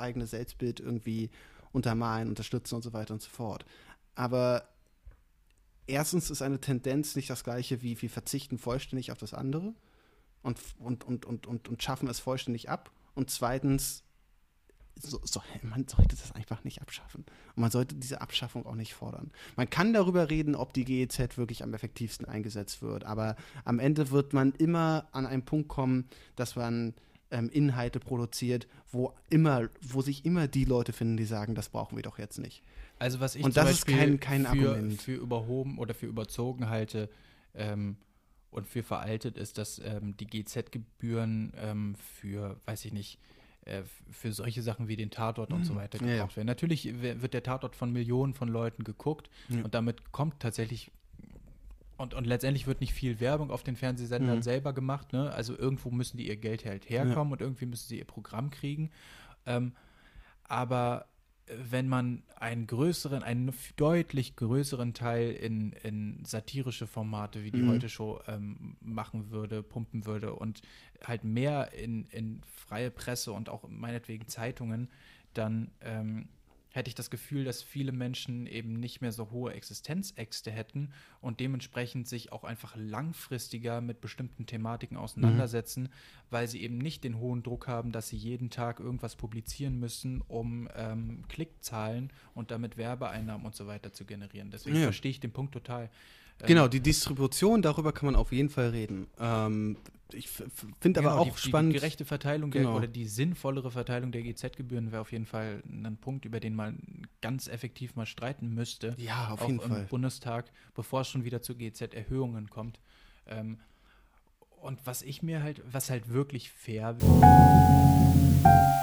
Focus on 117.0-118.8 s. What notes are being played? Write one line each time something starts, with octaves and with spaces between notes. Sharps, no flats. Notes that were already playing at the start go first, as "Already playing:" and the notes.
Already playing: F1
E2
C#3 F#5 G#5
F1
F1
C#3
F1
F1
C#3
C#3
F1 F5 G5